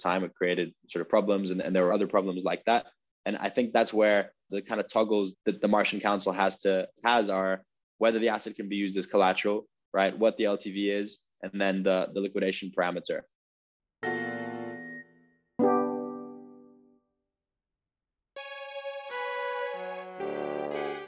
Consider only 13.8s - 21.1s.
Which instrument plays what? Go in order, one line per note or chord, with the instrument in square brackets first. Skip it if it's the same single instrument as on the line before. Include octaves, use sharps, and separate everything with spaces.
[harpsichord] E2 [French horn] A#2 [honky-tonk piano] F4 F#4 A4 [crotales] A#6
[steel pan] B3 D4 G4
[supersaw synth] C#5 G#5
[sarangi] B4
F#3
[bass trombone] D2 [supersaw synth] G4
[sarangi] G4 [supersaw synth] G#4 F#5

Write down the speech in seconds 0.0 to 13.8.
time, it created sort of problems. And, and there were other problems like that. And I think that's where the kind of toggles that the Martian Council has to has are whether the asset can be used as collateral right? What the LTV is, and then the, the liquidation parameter.